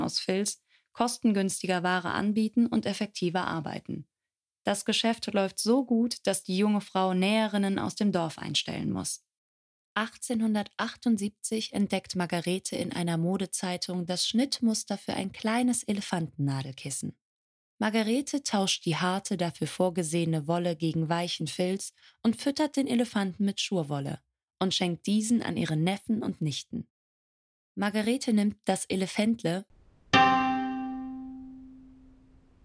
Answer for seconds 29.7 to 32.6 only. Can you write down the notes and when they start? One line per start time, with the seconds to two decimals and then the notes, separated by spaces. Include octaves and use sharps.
30.13 C4 G4